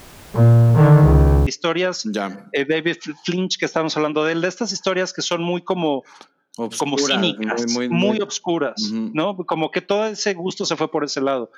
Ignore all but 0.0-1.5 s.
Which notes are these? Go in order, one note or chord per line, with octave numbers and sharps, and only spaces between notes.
A#2
D3 D#3
C#2